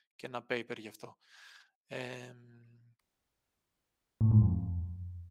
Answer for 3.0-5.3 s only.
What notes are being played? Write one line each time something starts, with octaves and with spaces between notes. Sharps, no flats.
A2
G#2
F2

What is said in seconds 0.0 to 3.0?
και ένα paper γι' αυτό. Ε,